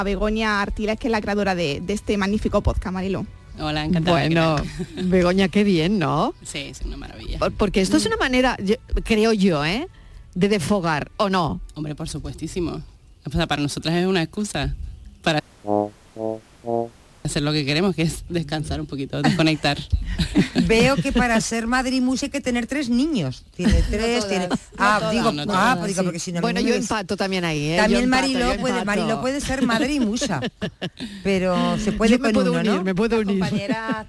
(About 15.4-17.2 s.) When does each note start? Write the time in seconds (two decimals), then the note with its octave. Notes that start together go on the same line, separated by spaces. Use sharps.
15.67 G#2
16.17 A2
16.66 A#2